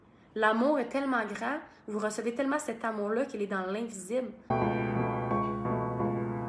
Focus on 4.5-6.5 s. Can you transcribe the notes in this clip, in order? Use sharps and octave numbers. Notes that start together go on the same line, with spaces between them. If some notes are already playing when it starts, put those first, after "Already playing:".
Already playing: C#2 B2 A3 G5
C#2
B2 A3
C#2 C#6
B2 A3
C#2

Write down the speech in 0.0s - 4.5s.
L'amour est tellement grand, vous recevez tellement cet amour-là qu'il est dans l'invisible.